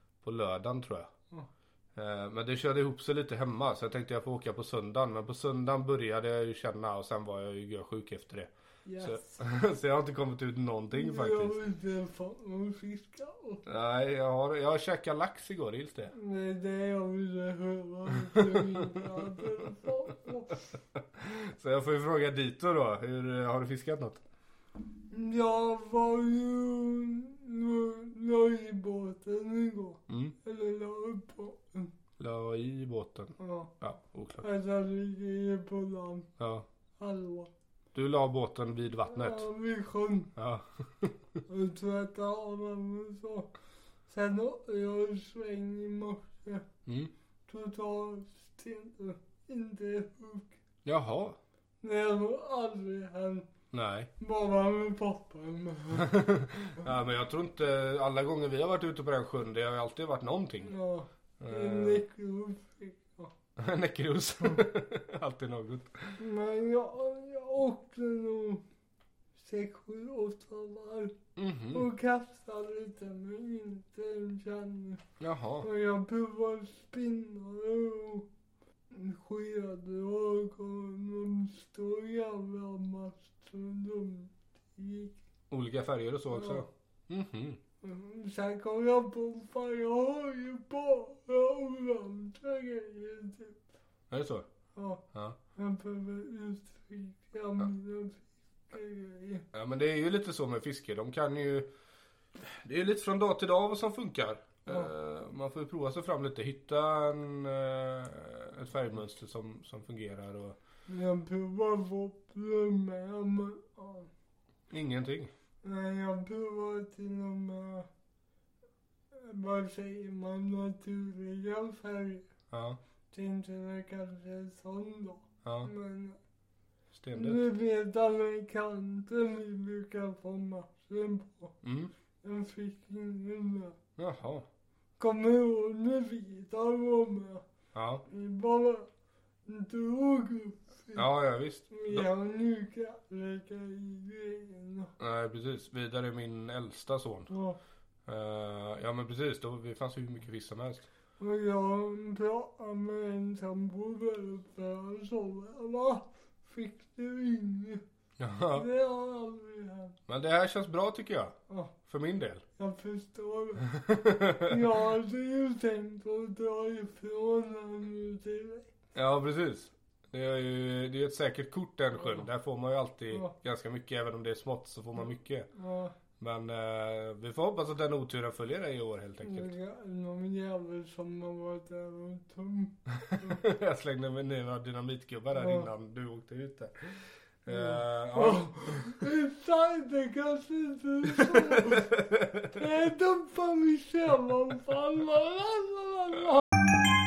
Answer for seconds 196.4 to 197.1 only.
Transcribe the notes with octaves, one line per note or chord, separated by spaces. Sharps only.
G2 G5
G#5
G2
C6